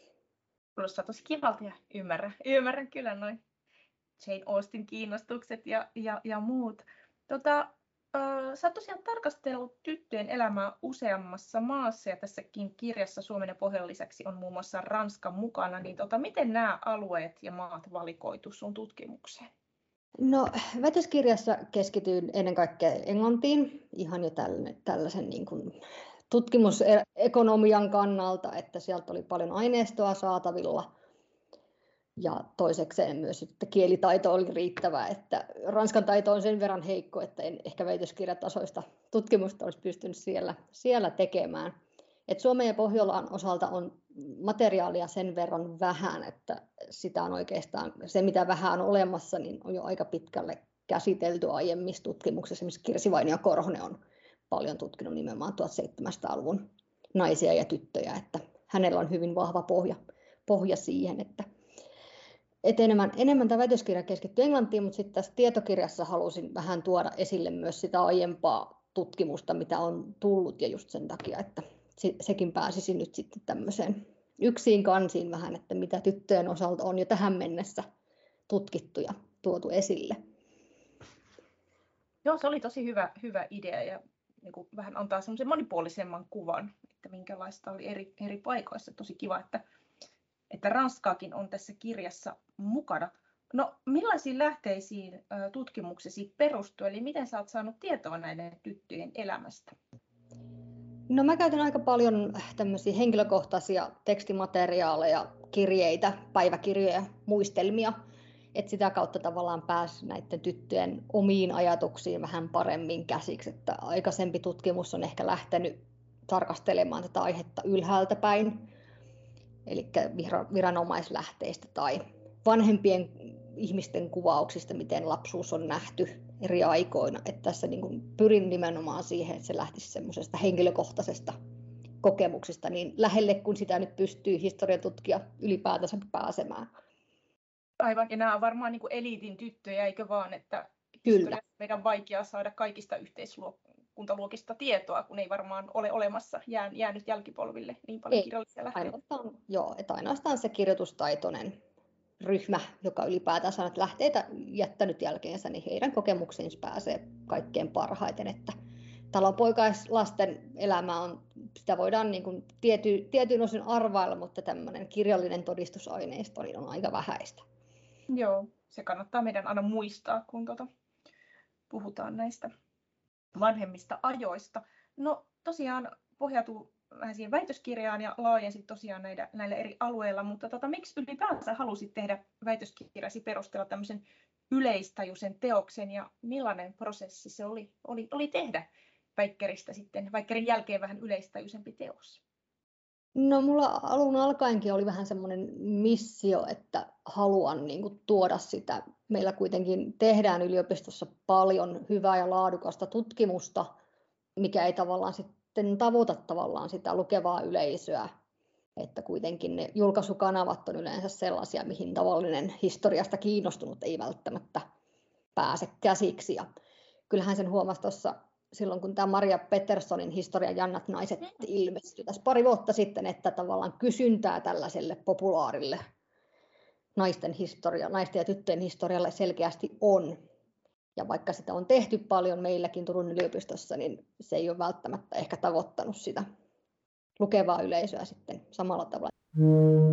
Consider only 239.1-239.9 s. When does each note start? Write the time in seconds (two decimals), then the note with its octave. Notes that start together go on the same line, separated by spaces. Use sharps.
239.34 D#3